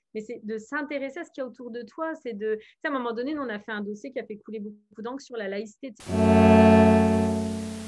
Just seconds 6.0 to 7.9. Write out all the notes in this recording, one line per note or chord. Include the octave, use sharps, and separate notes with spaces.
F#2 A3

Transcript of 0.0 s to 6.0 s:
mais c'est de s'intéresser à ce qu'il y a autour de toi. C'est de, à un moment donné, on a fait un dossier qui a fait couler beaucoup d'encre sur la laïcité.